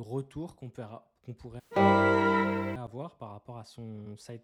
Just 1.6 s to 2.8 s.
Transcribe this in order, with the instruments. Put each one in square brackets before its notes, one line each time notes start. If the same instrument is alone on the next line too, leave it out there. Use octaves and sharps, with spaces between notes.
[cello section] G2 E4 C5 [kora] G3 [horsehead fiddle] A#4 [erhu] B5